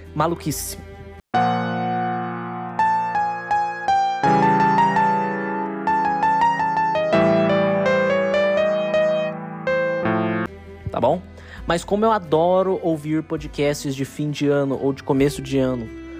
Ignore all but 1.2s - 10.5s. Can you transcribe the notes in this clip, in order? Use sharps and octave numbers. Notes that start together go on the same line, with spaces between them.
A#2 F3 F#5
A5
G#5
G#5
G5
C#3 E3 G3 G#5
A5
A5
A#5
A5
A5
G#5
A5
A#5
A5
A5
D#5
A2 E3 G3 E5
D5
C5
C#5
D5
D#5
D#5
C5
A2 F3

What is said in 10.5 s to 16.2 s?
Tá bom? Mas como eu adoro ouvir podcasts de fim de ano ou de começo de ano,